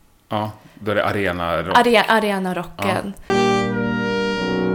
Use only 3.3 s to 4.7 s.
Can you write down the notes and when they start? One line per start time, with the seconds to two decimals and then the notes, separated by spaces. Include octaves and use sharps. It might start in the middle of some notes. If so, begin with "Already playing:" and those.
Already playing: A#2 G3 A#3 D4 G4
3.71 A#4
4.35 B1 A#2 F#3 C#4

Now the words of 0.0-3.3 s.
Ja, då är det arena rock. Are, Arena-rocken.